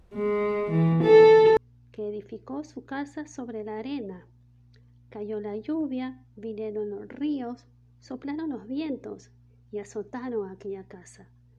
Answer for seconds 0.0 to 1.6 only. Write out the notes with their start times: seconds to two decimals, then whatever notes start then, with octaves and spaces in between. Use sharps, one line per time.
0.14 G#3
0.71 E3
1.03 A4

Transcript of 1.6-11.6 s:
que edificó su casa sobre la arena. Cayó la lluvia, vinieron los ríos, soplaron los vientos y azotaron aquella casa.